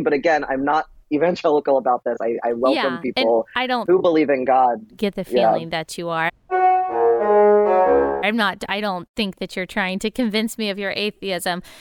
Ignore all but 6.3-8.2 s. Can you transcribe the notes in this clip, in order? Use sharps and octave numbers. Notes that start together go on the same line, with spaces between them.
F#4
A#2
G#3
F#3
C#2